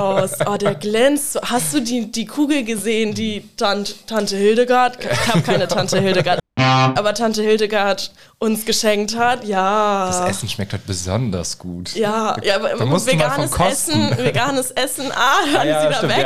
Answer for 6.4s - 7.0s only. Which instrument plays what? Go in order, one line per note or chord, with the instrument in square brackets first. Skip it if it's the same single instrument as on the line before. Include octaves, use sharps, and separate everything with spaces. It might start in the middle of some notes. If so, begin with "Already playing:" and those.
[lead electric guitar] C3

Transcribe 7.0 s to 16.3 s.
aber Tante Hildegard uns geschenkt hat? Ja. Das Essen schmeckt heute besonders gut. Ja, ja, aber veganes. Essen, veganes Essen, ah, hören ja, Sie da stimmt, weg.